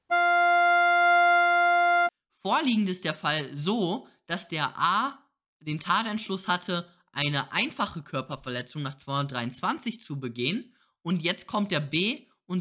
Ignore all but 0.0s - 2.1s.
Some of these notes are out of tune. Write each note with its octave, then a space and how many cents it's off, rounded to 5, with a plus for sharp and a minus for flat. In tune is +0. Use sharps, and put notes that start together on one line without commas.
F4 +0 F5 +0